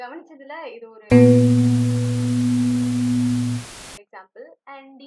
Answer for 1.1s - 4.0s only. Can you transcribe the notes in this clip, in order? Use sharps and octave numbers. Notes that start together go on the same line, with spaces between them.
A#2 B3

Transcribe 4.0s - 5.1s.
எக்ஸாம்பிள் அண்ட்